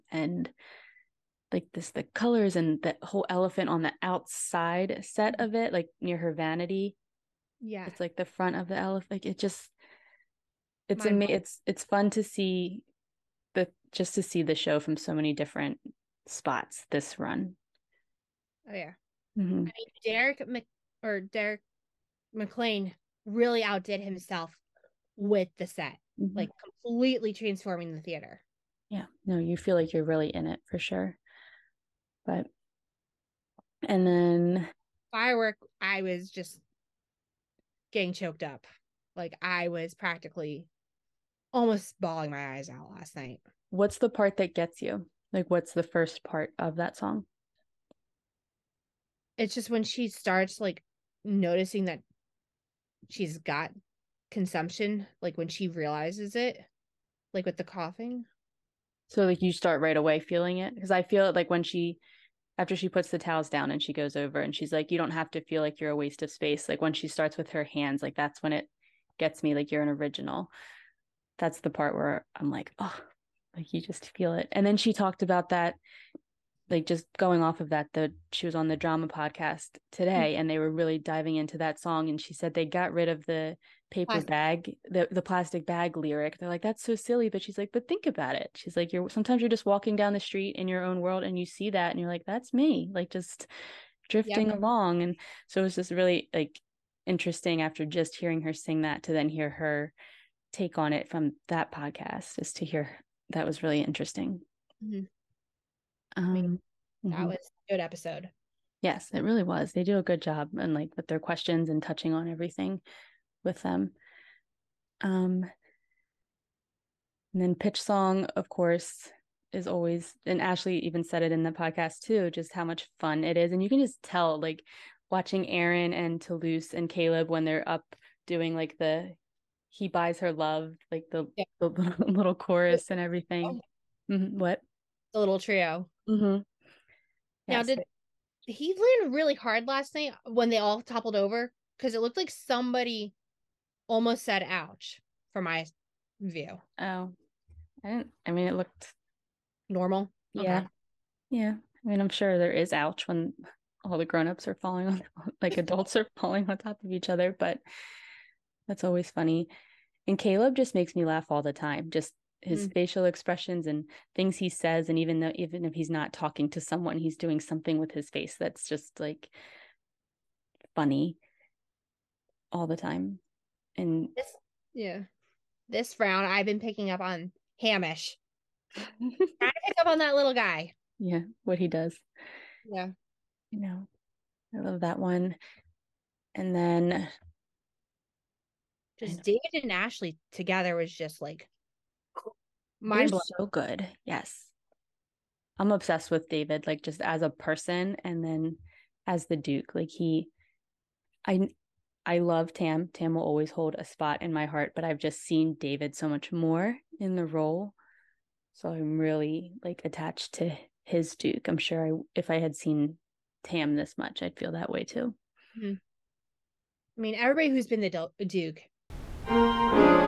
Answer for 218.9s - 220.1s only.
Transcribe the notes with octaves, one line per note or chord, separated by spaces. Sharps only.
A#3 G5 A#5 C6
F3 G#3 C#4 D4 G#4